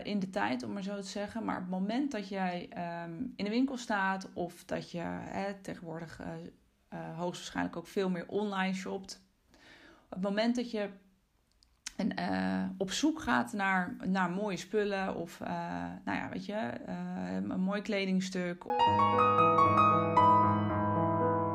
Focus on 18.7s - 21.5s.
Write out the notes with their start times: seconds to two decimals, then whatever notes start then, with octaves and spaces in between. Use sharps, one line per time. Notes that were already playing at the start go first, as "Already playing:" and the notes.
Already playing: B3 G#5
18.79 A#5
18.87 G#2
18.99 C#6
19.12 B3
19.18 D#6
19.38 E3 D#6
19.58 C#6
19.65 G#2
19.77 D#6
19.91 E3
20.17 G#2 B5
20.43 G#2
20.69 G#2
20.95 E3
21.21 B3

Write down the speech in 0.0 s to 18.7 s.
in de tijd, om maar zo te zeggen. Maar op het moment dat jij um, in de winkel staat of dat je hè, tegenwoordig uh, uh, hoogstwaarschijnlijk ook veel meer online shopt. Op het moment dat je op zoek gaat naar, naar mooie spullen of nou ja, weet je, een mooi kledingstuk